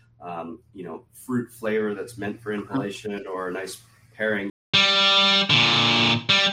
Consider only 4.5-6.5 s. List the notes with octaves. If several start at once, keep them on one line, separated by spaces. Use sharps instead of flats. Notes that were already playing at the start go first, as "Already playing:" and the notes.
G3
A#2 D3
G3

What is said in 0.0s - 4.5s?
um, you know, fruit flavor that's meant for inhalation, or a nice pairing.